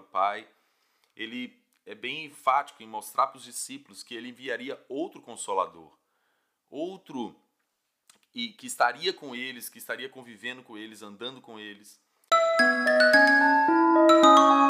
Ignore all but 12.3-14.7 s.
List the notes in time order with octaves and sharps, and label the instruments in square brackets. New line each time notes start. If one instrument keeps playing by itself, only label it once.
[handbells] E5 [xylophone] E6
[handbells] B3 [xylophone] G#6
[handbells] D#5 [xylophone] A6
[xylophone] F#6
[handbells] C#4 [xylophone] G#6
[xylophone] G#6
[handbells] A5
E4
D#5
[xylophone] E6
[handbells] C#4 [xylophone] D#6
[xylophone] C#6
[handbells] G#5